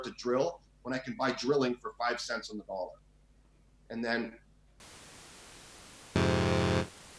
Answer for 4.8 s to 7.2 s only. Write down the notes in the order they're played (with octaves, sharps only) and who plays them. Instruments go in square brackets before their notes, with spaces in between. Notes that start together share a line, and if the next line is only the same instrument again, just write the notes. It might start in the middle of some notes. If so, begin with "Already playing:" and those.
[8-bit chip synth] F2 G#2 C3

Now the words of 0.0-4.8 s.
to drill when I can buy drilling for five cents on the dollar? And then